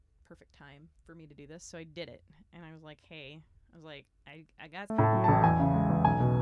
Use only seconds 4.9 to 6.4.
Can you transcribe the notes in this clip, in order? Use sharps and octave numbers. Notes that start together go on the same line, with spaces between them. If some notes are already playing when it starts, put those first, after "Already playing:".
Already playing: A3
A2
A5
F#3
A5
A1
E2 G#5
C#3
G#3
E2
B1 G#5
B2